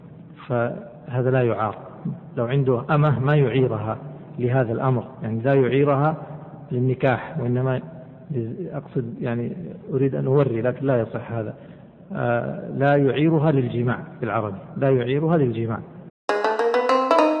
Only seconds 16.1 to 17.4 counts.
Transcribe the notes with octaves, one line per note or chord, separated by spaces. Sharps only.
G#3
A3
A#3
B3
C4
E4
D#4